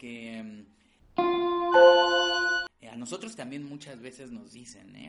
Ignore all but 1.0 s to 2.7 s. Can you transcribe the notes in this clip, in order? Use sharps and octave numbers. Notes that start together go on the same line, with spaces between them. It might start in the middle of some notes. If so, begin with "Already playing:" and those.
F4
C5 A5 F#6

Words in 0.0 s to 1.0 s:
que mm,